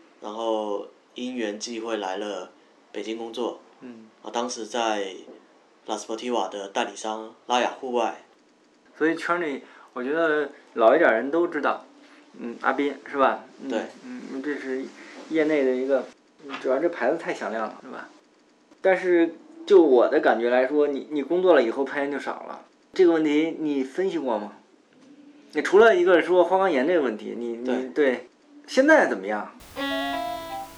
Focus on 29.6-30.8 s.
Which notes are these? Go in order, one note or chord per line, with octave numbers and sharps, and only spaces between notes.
C#4 C#5
E5
F5
E4
G5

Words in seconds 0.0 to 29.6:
然后因缘际会来了北京工作。嗯，啊，当时在拉斯伯提瓦的代理商拉雅户外，所以圈里，我觉得老一点人都知道，嗯，阿斌是吧？嗯对，嗯，这是业内的一个，嗯主要这牌子太响亮了，是吧？但是就我的感觉来说，你你工作了以后攀岩就少了，这个问题你分析过吗？你除了一个说花岗岩这个问题，你你对对，现在怎么样？